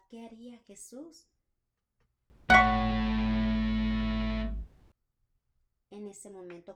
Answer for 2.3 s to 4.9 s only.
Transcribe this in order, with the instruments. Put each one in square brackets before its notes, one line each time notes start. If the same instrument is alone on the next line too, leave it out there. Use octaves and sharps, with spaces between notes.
[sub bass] G#1 [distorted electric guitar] A3 C#5 [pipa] F#5 C#6 [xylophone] F#6 B6